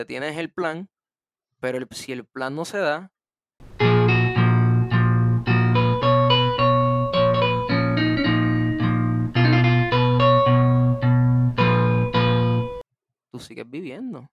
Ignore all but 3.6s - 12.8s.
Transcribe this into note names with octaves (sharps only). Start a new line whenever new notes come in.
A#2 F3 G#4
F#4
A#2 F3
A#2 F3
A#2 F3 F#4
B4
B2 C#5
B4
B2 C#5
A#2 F3 C#5
C#5
B4
A#2 F3 C#4
D#4
C#4
A#2 F3 D#4
A#2 F3
B2 F4
D#4
F4
F4
B2 B4
C#5
B2
B2
A#2 F3 B4
A#2 F3 B4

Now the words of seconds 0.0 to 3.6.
Tienes el plan, pero si el plan no se da,